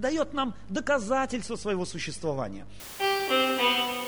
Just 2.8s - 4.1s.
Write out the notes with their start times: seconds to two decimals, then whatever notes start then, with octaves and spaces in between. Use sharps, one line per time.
3.00 G4
3.29 C4
3.59 B3